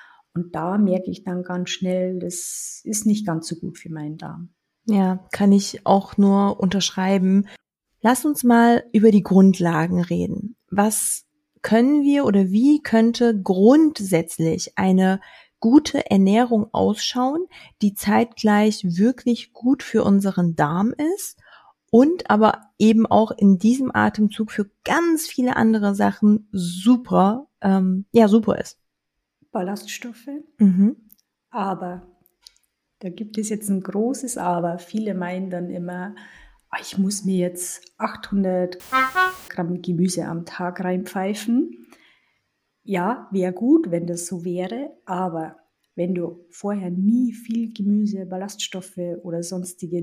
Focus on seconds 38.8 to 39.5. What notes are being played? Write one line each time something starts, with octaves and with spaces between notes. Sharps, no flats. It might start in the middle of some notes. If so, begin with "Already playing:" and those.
C4
F#4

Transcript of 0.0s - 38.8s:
Und da merke ich dann ganz schnell, das ist nicht ganz so gut für meinen Darm. Ja, kann ich auch nur unterschreiben. Lass uns mal über die Grundlagen reden. Was können wir oder wie könnte grundsätzlich eine gute Ernährung ausschauen, die zeitgleich wirklich gut für unseren Darm ist und aber eben auch in diesem Atemzug für ganz viele andere Sachen super, ähm, ja, super ist. Ballaststoffe. Mhm. Aber, da gibt es jetzt ein großes Aber. Viele meinen dann immer, Ah, ich muss mir jetzt 800